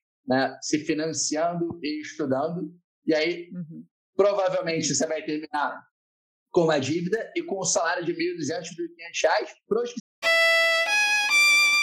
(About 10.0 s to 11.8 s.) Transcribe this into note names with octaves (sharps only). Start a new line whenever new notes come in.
E5
G#5
D6